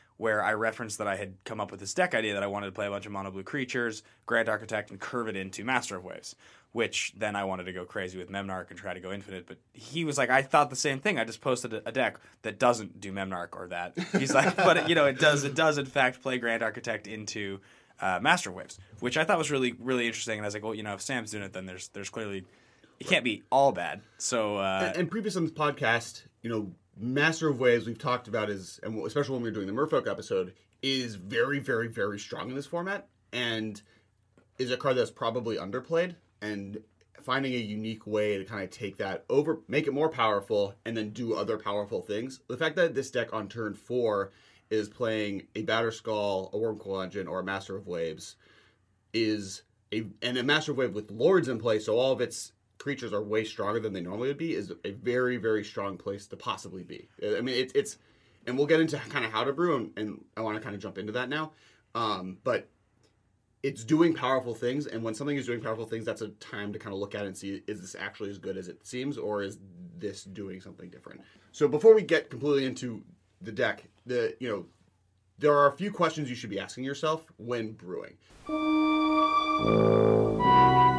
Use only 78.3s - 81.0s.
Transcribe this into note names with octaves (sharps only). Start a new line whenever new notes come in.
D#4 D6
A1
C2 F#4 B5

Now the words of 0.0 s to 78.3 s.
where I referenced that I had come up with this deck idea that I wanted to play a bunch of mono blue creatures, Grand Architect, and curve it into Master of Waves. Which then I wanted to go crazy with Memnarch and try to go infinite, but he was like, I thought the same thing. I just posted a, deck that doesn't do Memnarch or that. He's like, but you know, it does. It does in fact play Grand Architect into uh, Master Waves, which I thought was really really interesting. And I was like, well, you know, if Sam's doing it, then there's there's clearly it can't be all bad. So uh, and, and previous on this podcast, you know, Master of Waves we've talked about is, and especially when we were doing the Merfolk episode, is very, very, very strong in this format, and is a card that's probably underplayed. And finding a unique way to kind of take that over, make it more powerful, and then do other powerful things. The fact that this deck on turn four is playing a Batterskull, a Wurmcoil Engine, or a Master of Waves is a and a Master of Wave with Lords in play, so all of its creatures are way stronger than they normally would be is a very very strong place to possibly be. I mean it's it's and we'll get into kind of how to brew and, and i want to kind of jump into that now. Um, but it's doing powerful things and when something is doing powerful things that's a time to kind of look at it and see is this actually as good as it seems or is this doing something different? So before we get completely into the deck the you know there are a few questions you should be asking yourself when brewing.